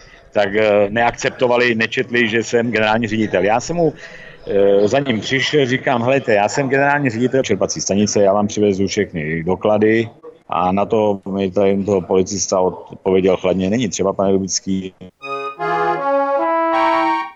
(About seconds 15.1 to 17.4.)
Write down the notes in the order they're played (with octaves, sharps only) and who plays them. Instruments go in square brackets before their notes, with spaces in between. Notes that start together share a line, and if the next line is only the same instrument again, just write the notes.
[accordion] C#3 D#6
E3 F4 G#4
[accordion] C#4 [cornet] C#5
[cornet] E4
[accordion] G5 A#5 C#6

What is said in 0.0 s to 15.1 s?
tak eh, neakceptovali, nečetli, že jsem generální ředitel. Já jsem mu e, za ním přišel, říkám, helejte, já jsem generální ředitel čerpací stanice, já vám přivezu všechny doklady, a na to mi tady toho policista odpověděl chladně, není třeba, pane Rubický,